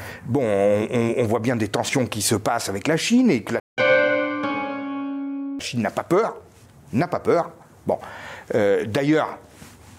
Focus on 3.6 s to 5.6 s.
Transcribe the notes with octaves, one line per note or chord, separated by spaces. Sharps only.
D4 C5 F#5 G5
C#4